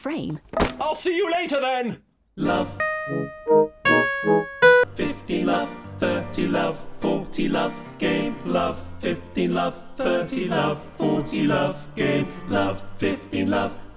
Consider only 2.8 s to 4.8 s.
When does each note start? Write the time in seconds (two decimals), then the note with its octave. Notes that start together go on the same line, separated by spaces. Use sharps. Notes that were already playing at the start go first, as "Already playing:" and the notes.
Already playing: D#5
3.09 C#3 E3 G#3
3.48 D#3 G#3 D#4 A#4
3.85 B2 A#3 D#4 G#4 C#5
4.24 E3 G#3 D#4 G#4 B4
4.62 B4